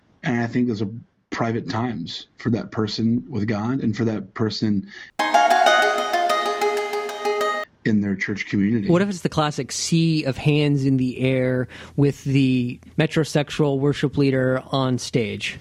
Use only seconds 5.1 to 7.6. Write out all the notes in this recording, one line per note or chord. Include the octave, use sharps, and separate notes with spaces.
D#4 G#5 C6
F#4 F5 G#5
F#4 F5 G#5
F4 D#5 F#5
G#4
D#5
F4
G#4 D#5
G#4
G#4
G#4
G#4
D#5
G#4
D#5